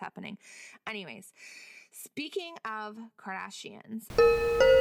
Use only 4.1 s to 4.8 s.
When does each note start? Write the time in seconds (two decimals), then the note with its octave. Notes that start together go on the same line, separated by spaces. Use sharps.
4.18 A#4
4.60 C5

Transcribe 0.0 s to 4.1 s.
happening. Anyways, speaking of Kardashians,